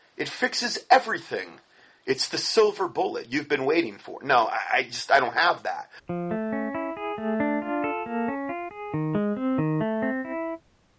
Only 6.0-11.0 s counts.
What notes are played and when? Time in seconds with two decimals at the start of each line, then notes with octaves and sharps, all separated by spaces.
6.09 F3
6.31 A3
6.53 C#4
6.75 E4
6.97 G#4
7.18 A3
7.40 D4
7.62 F4
7.84 A4
8.06 A#3
8.28 C#4
8.49 F4
8.71 G#4
8.94 D#3
9.15 G#3
9.37 C4
9.58 D#3
9.81 A3
10.02 C4
10.25 E4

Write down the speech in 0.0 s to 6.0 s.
It fixes everything. It's the silver bullet you've been waiting for. No, I just, I don't have that.